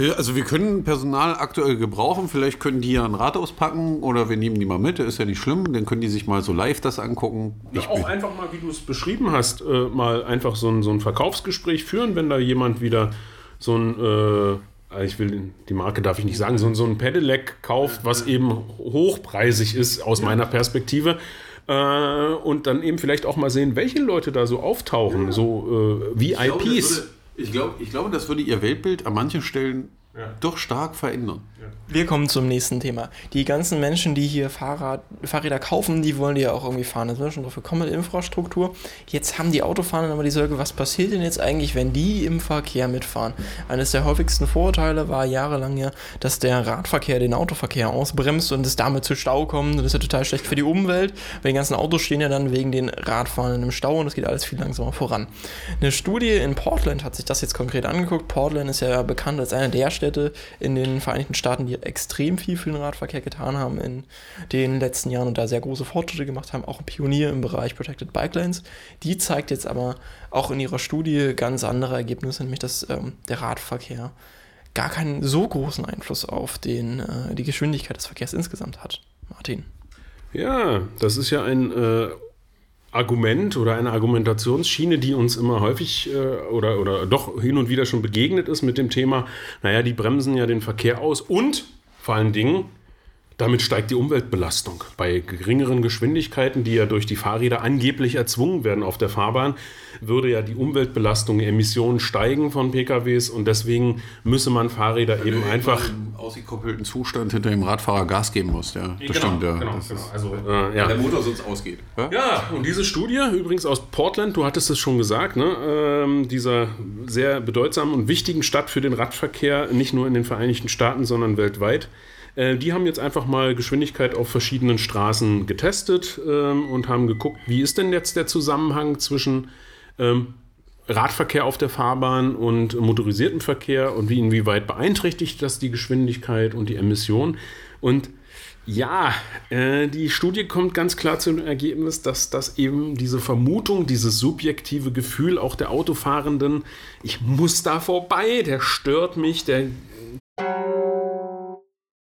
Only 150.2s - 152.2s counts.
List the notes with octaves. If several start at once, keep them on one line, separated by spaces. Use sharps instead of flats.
F#3 G3 C#5 F#5